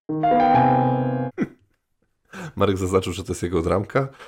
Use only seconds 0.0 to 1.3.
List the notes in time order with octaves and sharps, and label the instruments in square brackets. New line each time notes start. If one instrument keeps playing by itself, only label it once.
[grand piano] D#3
F5
B3
G5
C3 G#5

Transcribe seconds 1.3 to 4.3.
Marek zaznaczył, że to jest jego dramka